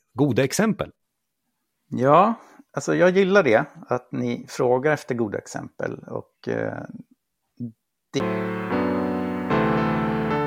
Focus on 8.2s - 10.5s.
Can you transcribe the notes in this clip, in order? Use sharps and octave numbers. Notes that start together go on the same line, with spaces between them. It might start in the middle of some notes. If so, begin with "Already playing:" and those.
Already playing: A2 F#3 A3 A4 C5
F#2 F#3 B3 D4
D2 C3 E3 A3 A4 C5
A4
D3 A4